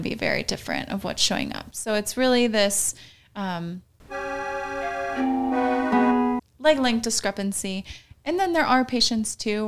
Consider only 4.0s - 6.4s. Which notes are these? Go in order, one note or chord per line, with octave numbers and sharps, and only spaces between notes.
C#4 G4 G#5
F5
A#2 C4
B3 D#4 F#4 B4
B3 G#4